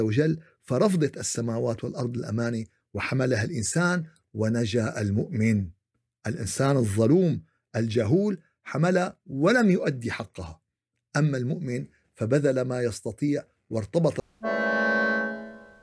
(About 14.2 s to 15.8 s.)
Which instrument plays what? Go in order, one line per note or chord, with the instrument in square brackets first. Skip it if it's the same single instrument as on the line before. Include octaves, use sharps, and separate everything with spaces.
[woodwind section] A#2 C#3 E3 G#3 A3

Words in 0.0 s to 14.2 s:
وجل فرفضت السماوات والأرض الأمانة وحملها الإنسان ونجا المؤمن. الإنسان الظلوم الجهول حمل ولم يؤدي حقها. أما المؤمن فبذل ما يستطيع وارتبط